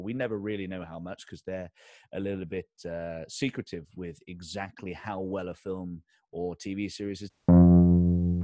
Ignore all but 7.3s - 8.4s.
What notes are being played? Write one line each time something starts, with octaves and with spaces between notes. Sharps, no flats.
F2